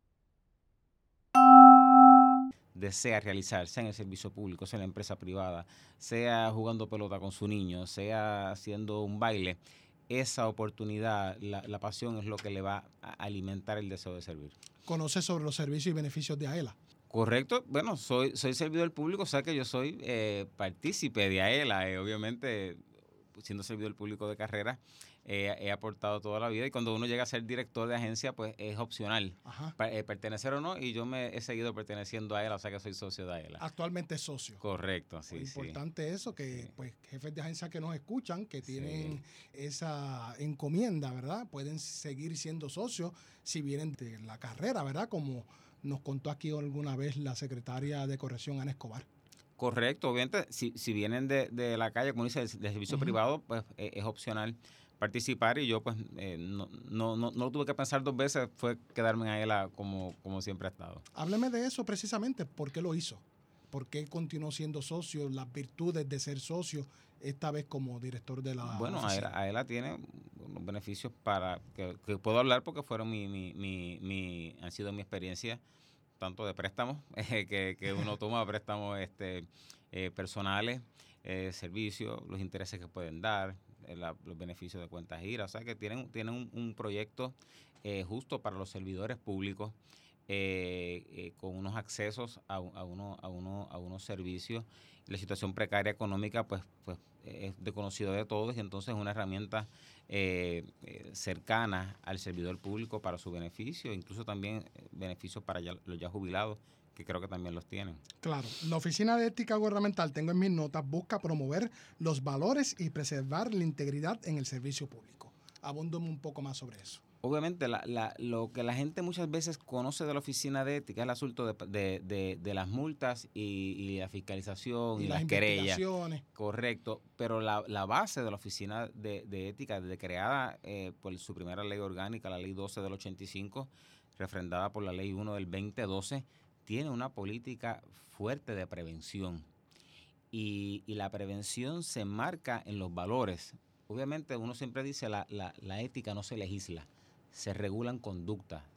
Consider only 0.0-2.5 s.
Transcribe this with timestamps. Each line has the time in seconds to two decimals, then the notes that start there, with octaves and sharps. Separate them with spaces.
1.35 C4 F#5 G5 E6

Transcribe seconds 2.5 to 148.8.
desea realizar, sea en el servicio público, sea en la empresa privada, sea jugando pelota con su niño, sea haciendo un baile, esa oportunidad, la, la pasión es lo que le va a alimentar el deseo de servir. Conoce sobre los servicios y beneficios de AELA. Correcto, bueno, soy, soy servidor público, o sea que yo soy eh, partícipe de AELA, eh, obviamente siendo servidor público de carrera, eh, he aportado toda la vida y cuando uno llega a ser director de agencia, pues es opcional pa- eh, pertenecer o no y yo me he seguido perteneciendo a AELA, o sea que soy socio de AELA. Actualmente es socio. Correcto, sí, sí. Importante eso, que Sí. pues jefes de agencia que nos escuchan, que Sí. tienen esa encomienda, ¿verdad? Pueden seguir siendo socios si vienen de la carrera, ¿verdad? Como nos contó aquí alguna vez la secretaria de corrección, Ana Escobar. Correcto, obviamente, si, si vienen de, de la calle, como dice, del servicio privado, pues eh, es opcional participar y yo pues eh, no, no, no, no lo tuve que pensar dos veces, fue quedarme en AELA como, como siempre ha estado. Hábleme de eso precisamente, ¿por qué lo hizo? ¿Por qué continuó siendo socio? Las virtudes de ser socio, esta vez como director de la Bueno. AELA, AELA tiene unos beneficios para que, que puedo hablar porque fueron mi, mi, mi, mi- han sido mi experiencia tanto de préstamos eh, que, que uno toma préstamos este eh, personales, eh, servicios, los intereses que pueden dar, los beneficios de cuentas giras, o sea que tienen, tienen un, proyecto eh, justo para los servidores públicos eh, eh, con unos accesos a, a, uno, a, uno, a unos servicios. La situación precaria económica pues, pues es de conocido de todos y entonces es una herramienta cercana al servidor público para su beneficio, incluso también beneficios para los ya jubilados, que creo que también los tienen. Claro, la Oficina de Ética Gubernamental, tengo en mis notas, busca promover los valores y preservar la integridad en el servicio público. Abúndome un poco más sobre eso. Obviamente, la- la- lo que la gente muchas veces conoce de la oficina de ética es el asunto de, de- de- de las multas y, y la fiscalización y, y las las querellas. Correcto, pero la, la base de la Oficina de, de Ética, desde creada eh, por su primera ley orgánica, la Ley 12 del 85, refrendada por la Ley 1 del 2012, tiene una política fuerte de prevención. Y, la prevención se marca en los valores. Obviamente uno siempre dice la, la, ética no se legisla, se regulan conductas.